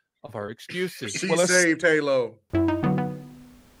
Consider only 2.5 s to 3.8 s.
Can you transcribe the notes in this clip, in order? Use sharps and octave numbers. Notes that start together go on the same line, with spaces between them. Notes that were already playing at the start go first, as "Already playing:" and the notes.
F#2 E4
D#4
D3 F#3 B3
B3